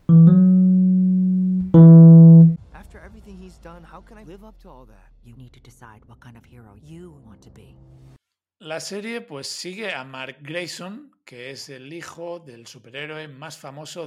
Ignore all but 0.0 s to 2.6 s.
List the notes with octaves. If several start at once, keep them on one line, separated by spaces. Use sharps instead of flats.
E3
F#3
E3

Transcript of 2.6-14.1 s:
After everything he's done, how can I live up to all that? You need to decide what kind of hero you want to be. La serie pues sigue a Mark Grayson, que es el hijo del superhéroe más famoso